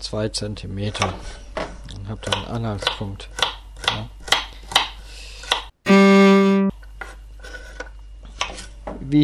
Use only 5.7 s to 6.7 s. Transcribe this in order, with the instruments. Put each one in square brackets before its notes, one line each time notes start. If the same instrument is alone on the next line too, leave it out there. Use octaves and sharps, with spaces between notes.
[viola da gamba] G3